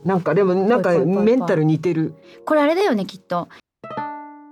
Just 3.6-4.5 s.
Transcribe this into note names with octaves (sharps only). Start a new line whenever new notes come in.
E5
D#5
D4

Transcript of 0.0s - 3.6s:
なんかでもなんかメンタル似てる。これあれだよねきっと。